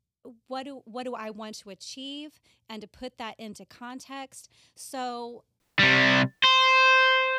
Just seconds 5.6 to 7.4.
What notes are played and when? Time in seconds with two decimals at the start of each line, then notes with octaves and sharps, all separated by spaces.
5.79 C3 G3
6.44 C5